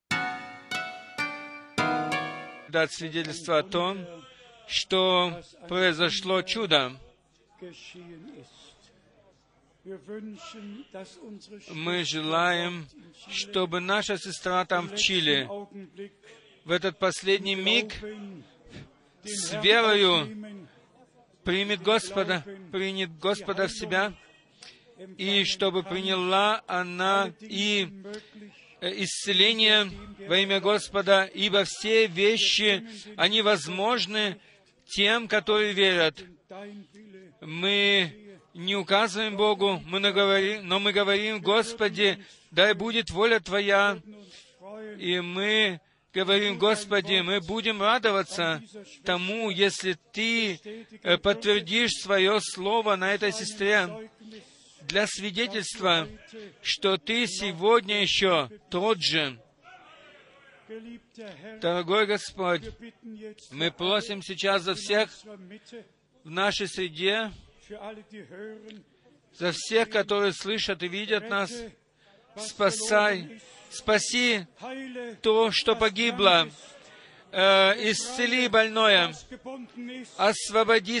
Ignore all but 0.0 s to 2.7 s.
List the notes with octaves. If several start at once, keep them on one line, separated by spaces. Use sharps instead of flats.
B3 C#4 F#4 C#5 A5
E5 F#5
D4 G5
D#3 B3 E4 F4 F5
C#5 D5